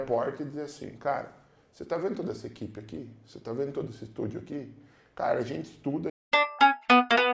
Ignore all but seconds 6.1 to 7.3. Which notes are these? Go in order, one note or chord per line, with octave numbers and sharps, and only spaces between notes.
D4
C#4
B3
A#3
B3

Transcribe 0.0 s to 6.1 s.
porta e dizer assim, cara, você está vendo toda essa equipe aqui? Você está vendo todo esse estúdio aqui? Cara, a gente estuda,